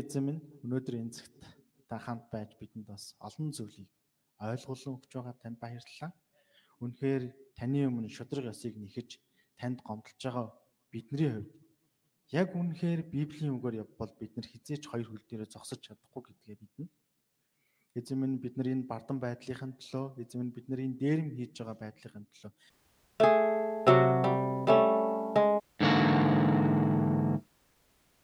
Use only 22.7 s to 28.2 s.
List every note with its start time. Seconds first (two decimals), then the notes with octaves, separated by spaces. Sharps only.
23.20 A3 G#4
23.87 C3 F#3 F#4
24.24 G3
24.67 G3 A3 C#4
25.36 G#3
25.81 G#2 D3 E3 A#3 F#4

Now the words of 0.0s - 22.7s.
эзэн минь өнөөдөр энэ цагт та хамт байж бидэнд бас олон зүйлийг ойлгуулсан өгч байгаа танд баярлалаа. Үнэхээр таны өмнө шудраг ёсыг нэхэж танд гомдолж байгаа бидний хувьд яг үнэхээр Библийн үгээр явбал бид нар хизээч хоёр хөл дээрээ зогсож чадахгүй гэдгээ биднэ Эзэн минь бидний бардам байдлынхын төлөө, эзэн минь бидний дээрэм хийж байгаа байдлынхын төлөө